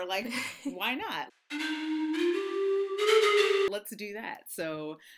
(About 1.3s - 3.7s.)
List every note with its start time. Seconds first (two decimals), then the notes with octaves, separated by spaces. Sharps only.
1.51 D4
1.59 D#4
2.13 E4
2.18 F4
2.33 G4
2.98 G#4
3.07 A4
3.22 G#4
3.37 G4